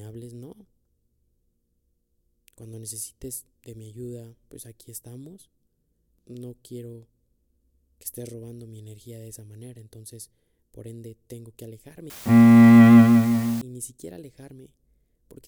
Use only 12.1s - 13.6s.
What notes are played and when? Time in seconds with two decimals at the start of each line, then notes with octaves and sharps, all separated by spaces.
12.27 A#2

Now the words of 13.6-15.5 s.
y ni siquiera alejarme, porque